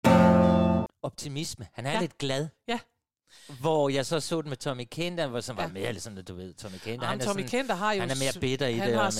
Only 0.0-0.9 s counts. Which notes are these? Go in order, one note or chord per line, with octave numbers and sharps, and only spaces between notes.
F2 A2